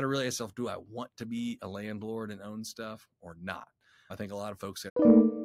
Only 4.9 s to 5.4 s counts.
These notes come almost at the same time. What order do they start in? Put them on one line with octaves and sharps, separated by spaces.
B4 D#4 D5 A#3 A3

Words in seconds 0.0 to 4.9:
to ask yourself, do I want to be a landlord and own stuff or not? I think a lot of folks got